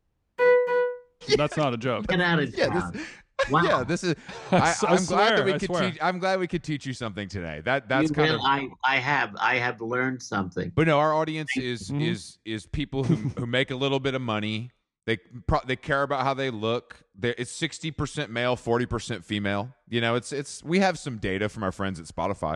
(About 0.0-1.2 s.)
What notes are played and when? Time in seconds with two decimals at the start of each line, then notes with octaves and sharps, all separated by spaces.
0.39 B4
0.67 B4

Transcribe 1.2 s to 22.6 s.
That's not a joke. Get out of Yeah, town. wow. Yeah, this is. I, s- I I'm glad swear, that we I could swear. teach. I'm glad we could teach you something today. That that's You kind will- of. I I have I have learned something. But no, our audience is is is people who who make a little bit of money. They pro- they care about how they look. They're, it's sixty percent male, forty percent female. You know, it's it's. We have some data from our friends at Spotify.